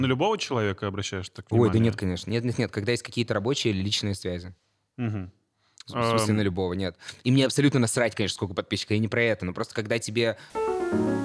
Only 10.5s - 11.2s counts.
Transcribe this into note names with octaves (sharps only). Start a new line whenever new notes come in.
A4
F#4
F4
A2 F#3 D#4
C#4